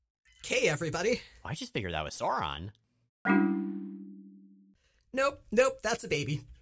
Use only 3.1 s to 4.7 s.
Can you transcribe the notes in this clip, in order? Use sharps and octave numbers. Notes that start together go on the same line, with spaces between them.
G3 G#3 C#4 D4 E4 F#4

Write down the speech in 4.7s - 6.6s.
Nope, nope, that's a baby.